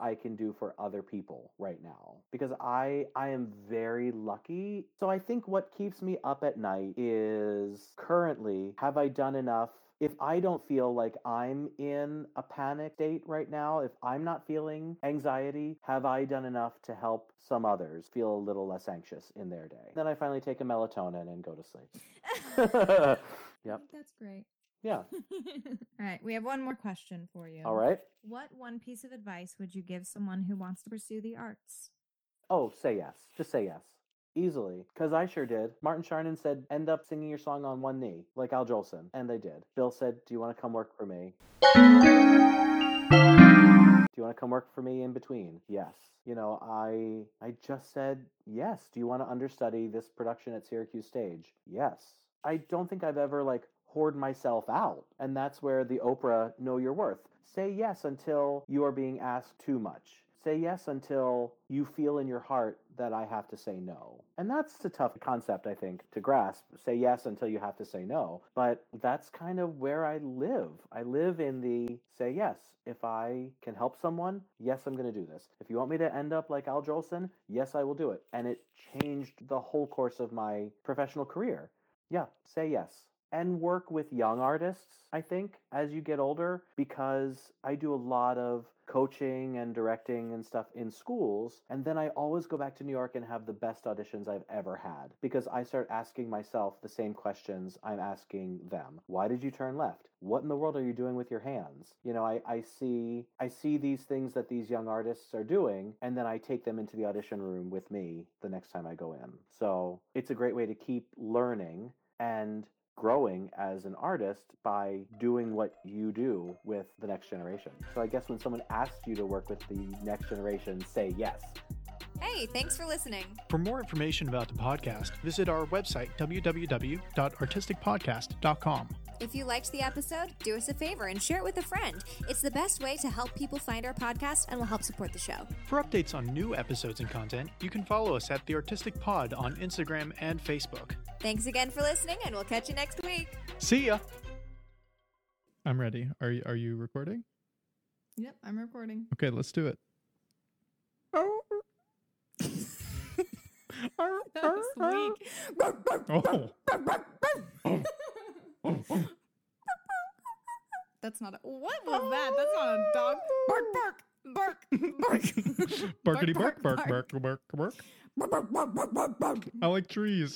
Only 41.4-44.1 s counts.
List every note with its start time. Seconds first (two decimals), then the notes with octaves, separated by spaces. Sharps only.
41.62 C5 C#5 G#5 F#6 A#6
41.75 A3 B3
42.01 C#4 D#4 G5
42.81 F7
43.11 D3 E4 C5 F5 G7
43.37 F3 G3 C4 D4 D#4